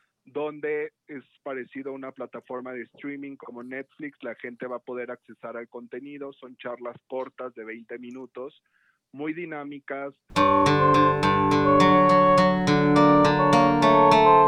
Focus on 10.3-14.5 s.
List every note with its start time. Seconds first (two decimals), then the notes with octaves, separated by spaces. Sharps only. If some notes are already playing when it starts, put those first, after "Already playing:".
10.36 G2 C#5
10.66 D3
10.80 C5
10.94 D3
11.23 G2
11.51 D3
11.66 C#5
11.80 F#3
12.09 F#3
12.38 F#3
12.67 D3
12.96 A#3 D5
13.24 D3
13.39 C#5
13.53 A#3
13.82 A3 C#5
14.11 A3
14.25 C5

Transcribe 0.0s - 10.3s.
donde es parecido a una plataforma de streaming como Netflix. La gente va a poder accesar al contenido. Son charlas cortas de 20 minutos muy dinámicas.